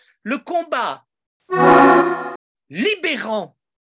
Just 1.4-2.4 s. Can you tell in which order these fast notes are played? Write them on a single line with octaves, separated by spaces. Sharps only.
F#4 E3 B3 C#4 F4